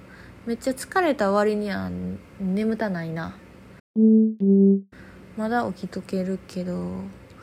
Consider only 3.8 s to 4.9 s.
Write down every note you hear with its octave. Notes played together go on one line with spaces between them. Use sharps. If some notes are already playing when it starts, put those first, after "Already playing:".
A3
G3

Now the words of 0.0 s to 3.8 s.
めっちゃ疲れた割には眠たないな。